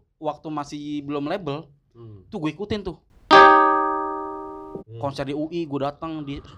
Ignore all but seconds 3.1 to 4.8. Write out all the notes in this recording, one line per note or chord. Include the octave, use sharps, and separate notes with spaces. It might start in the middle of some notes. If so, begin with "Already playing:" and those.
D#4 G4 C#5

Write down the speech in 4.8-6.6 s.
Konser di UI gue datang di